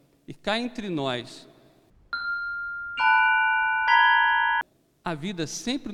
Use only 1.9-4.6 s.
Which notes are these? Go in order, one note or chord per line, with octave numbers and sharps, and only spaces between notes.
F6
A5 B5 F#6 D7 F7
A#5 B5 G#6 B6 F7 G7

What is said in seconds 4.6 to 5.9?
a vida sempre